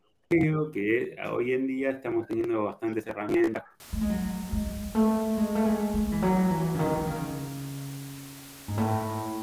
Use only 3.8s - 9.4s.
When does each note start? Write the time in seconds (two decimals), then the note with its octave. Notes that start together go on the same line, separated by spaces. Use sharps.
3.93 A3
4.01 G#3
4.10 F#3
4.52 G#3
4.95 A3
5.37 G#3
5.55 A3
5.65 G#3
5.94 G#3
6.12 E3
6.22 F#3
6.50 E3
6.75 C#3
6.79 D#3
6.97 D#3
7.07 C#3
8.68 G#2
8.77 A2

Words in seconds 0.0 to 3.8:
creo que hoy en día estamos teniendo bastantes herramientas